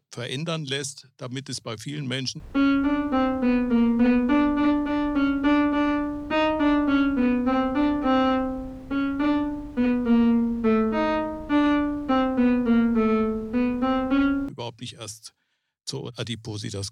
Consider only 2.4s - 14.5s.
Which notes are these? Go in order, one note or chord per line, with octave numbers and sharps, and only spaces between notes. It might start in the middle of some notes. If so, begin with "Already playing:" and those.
C#4
D4
C4
B3
A#3
B3
D4
D4
D4
C#4
D4
D4
D#4
D4
C#4
B3
C4
D4
C4
C#4
D4
B3
A#3
A3
D#4
D4
C4
B3
A#3
A3
B3
C4
C#4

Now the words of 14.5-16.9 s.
überhaupt nicht erst zu Adipositas